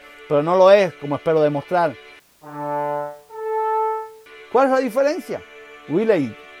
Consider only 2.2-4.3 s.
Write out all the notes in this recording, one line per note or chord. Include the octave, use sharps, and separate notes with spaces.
D3
A4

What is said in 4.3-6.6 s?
¿Cuál es la diferencia? Willey,